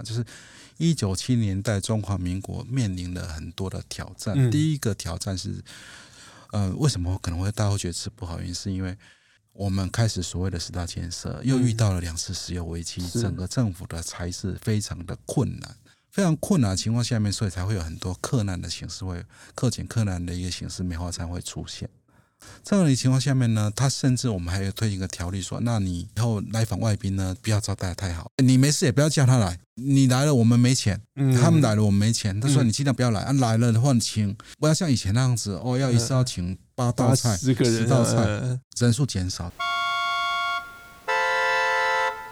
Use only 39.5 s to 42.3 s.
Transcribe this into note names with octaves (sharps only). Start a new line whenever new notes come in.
F5 C#6
A4 C5 F5 A5 B5 E6